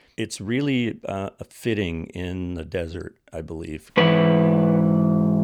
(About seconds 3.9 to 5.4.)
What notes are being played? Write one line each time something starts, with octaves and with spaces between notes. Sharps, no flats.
G#2 E3 B4